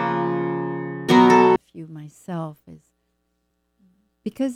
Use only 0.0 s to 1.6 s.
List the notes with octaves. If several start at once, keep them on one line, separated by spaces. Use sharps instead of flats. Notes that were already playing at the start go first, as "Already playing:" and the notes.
Already playing: C#3 F3 A#3 C#4 B4
B2 F#3 B3 A#4
A4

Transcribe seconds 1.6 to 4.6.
few myself. Is because